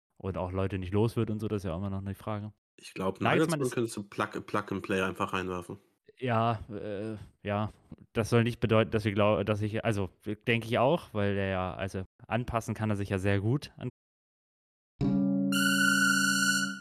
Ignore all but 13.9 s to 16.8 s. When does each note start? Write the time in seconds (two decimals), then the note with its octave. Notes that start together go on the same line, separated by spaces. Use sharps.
15.01 C#3 G3 C#4
15.52 F6 F#6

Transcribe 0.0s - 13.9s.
und auch Leute nicht los wird und so, das ist ja auch immer noch eine Frage. Ich glaube, Nagelsmann ist- könntest du Plug, Plug and Play einfach reinwerfen. Ja, äh, ja, das soll nicht bedeuten, dass wir glauben, dass ich, also denke ich auch, weil der ja, also anpassen kann er sich ja sehr gut an